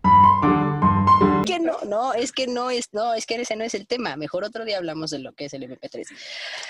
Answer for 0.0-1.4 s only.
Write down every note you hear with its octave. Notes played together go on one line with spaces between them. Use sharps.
G2 B5
C6
D3 G3 D6
G2 C6
C6
D3 G3